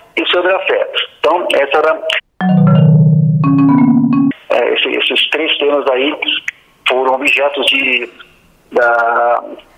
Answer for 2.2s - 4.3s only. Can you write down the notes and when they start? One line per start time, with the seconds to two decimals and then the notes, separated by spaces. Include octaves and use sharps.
2.41 F#3
2.49 D#3
2.57 B2
2.67 C#3
2.76 D#3
3.44 C#4
3.59 C#4
3.69 B3
3.78 A#3
4.13 C#4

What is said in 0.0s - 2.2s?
e sobre a fé. Então, essa era,